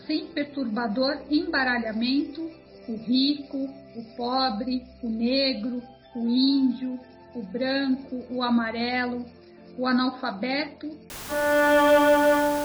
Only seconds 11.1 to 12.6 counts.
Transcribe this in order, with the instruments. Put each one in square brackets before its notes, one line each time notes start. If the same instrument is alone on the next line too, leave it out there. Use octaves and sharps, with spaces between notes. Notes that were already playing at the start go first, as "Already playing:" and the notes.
[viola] D4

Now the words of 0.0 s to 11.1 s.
sem perturbador embaralhamento o rico, o pobre, o negro, o índio, o branco, o amarelo, o analfabeto,